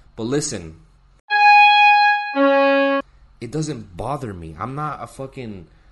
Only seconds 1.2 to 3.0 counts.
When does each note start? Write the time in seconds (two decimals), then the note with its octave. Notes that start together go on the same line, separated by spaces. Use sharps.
1.31 G#5
2.35 C#4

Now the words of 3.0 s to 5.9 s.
it doesn't bother me. I'm not a fucking